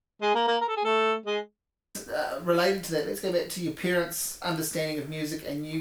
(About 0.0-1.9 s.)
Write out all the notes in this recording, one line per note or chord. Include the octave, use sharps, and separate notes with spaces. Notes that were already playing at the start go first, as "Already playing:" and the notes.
G#3 G#4
A#3 A#4
A#3 A#4
A#4
A4
G#4
A3 A4
G#3 G#4